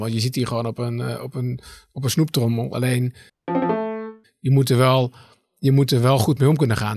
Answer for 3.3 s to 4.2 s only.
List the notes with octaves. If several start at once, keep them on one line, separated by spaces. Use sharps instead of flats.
F3
C4
F3
A3